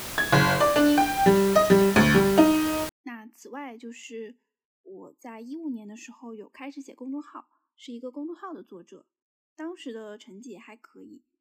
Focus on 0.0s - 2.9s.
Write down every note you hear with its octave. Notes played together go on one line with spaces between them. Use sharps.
G#6
F#1
D5
D4
G5
G3
D#5
G3
D2
G3
D#4